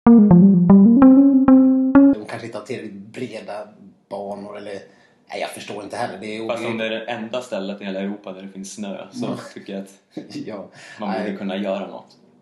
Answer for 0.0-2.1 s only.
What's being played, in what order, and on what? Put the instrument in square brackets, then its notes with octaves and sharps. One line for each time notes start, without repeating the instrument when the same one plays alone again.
[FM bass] A#3
G#3
F3
G3
F3
G3
A#3
C#4
C4
C#4
C4
C4
C#4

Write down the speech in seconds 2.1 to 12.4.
De kanske inte har tillräckligt breda banor eller... Nej, jag förstår inte heller. Det är fast om det är det enda stället i hela Europa där det finns snö så tycker jag att ja. man borde kunna göra något.